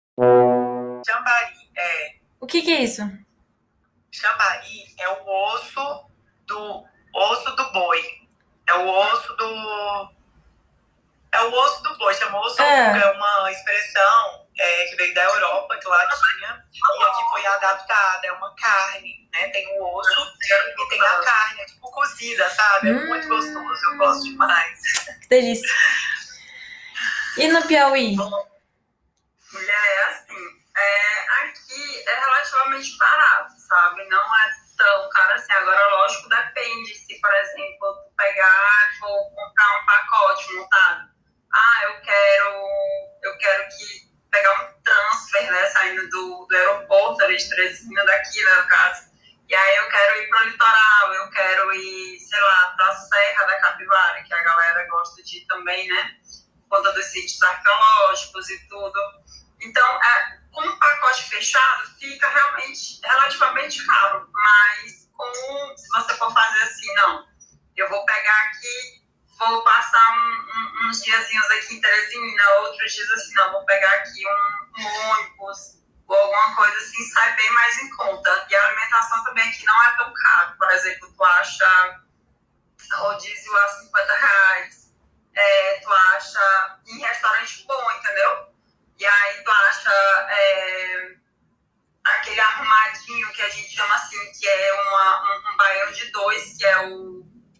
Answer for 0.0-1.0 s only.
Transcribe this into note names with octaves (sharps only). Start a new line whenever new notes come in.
B2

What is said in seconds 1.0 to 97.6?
Chambari, é. O que, que é isso? Chambari é o osso do osso do boi. É o osso do. É o osso do boi, chama osso é. é uma expressão é, que veio da Europa, que lá tinha, e aqui foi adaptada, é uma carne, né? Tem o osso e tem a carne, é tipo cozida, sabe? É hum. muito gostoso, eu gosto demais. Que delícia. E no Piauí? Mulher, é assim, é, aqui é relativamente barato? Não é tão caro assim. Agora, lógico, depende o,